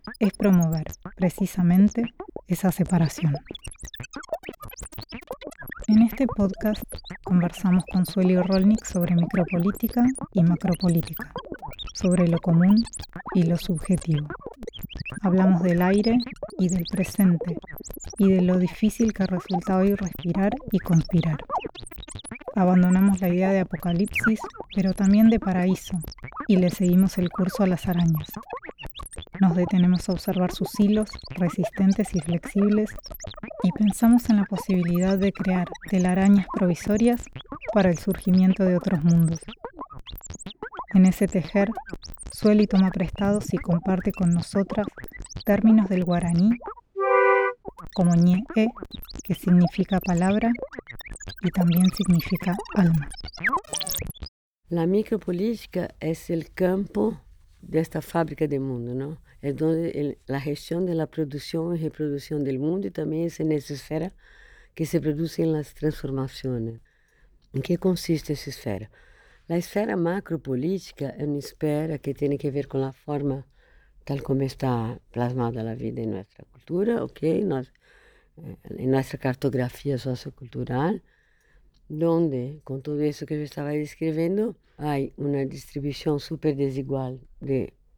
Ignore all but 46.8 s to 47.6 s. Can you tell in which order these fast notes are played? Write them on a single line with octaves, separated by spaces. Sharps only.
G4 C5 B4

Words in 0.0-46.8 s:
es promover precisamente esa separación. En este podcast conversamos con Sueli Rolnik sobre micropolítica y macropolítica, sobre lo común y lo subjetivo. Hablamos del aire y del presente y de lo difícil que resulta hoy respirar y conspirar. Abandonamos la idea de apocalipsis, pero también de paraíso, y le seguimos el curso a las arañas. Nos detenemos a observar sus hilos resistentes y flexibles y pensamos en la posibilidad de crear telarañas provisorias para el surgimiento de otros mundos. En ese tejer, Sueli toma prestados y comparte con nosotras términos del guaraní